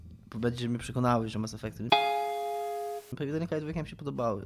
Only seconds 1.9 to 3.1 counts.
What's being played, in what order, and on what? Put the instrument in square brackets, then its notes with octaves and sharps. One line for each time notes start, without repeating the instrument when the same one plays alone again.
[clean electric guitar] G#4 F5 G#5